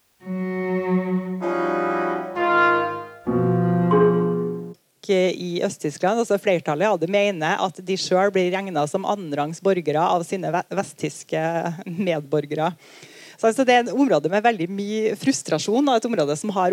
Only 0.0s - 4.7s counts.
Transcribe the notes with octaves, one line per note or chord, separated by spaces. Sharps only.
F#3
F3 G3 C#4 D#4 E4 F#4
G#2 D#3 F4
B2 F3
D4 G#4 C6